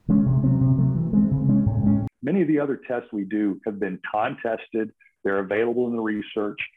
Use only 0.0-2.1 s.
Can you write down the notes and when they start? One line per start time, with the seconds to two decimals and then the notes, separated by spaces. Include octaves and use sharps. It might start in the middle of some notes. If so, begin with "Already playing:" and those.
0.08 E3 G#3 C#4
0.26 C3
0.44 F#3 C4
0.61 C3
0.78 F#3 A3
0.95 E3
1.13 G#3 C4
1.31 C#3
1.49 G#3 C#4
1.66 A2
1.83 G#3 C#4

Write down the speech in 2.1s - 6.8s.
Many of the other tests we do have been time tested. They're available in the research.